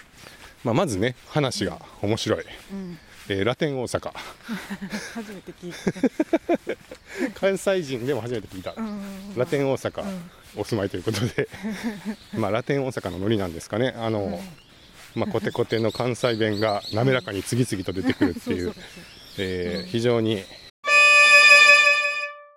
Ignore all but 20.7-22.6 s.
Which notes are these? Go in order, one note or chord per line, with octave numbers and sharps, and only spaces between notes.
D5 D#7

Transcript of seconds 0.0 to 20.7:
まあ、まずね話が面白い、うん。えーラテン大阪。初めて聞いた。関西人でも初めて聞いた、うん。ラテン大阪、うん。お住まいということで。まあラテン大阪のノリなんですかね。あの、まあ、コテコテの関西弁が滑らかに次々と出てくるっていう。えー非常に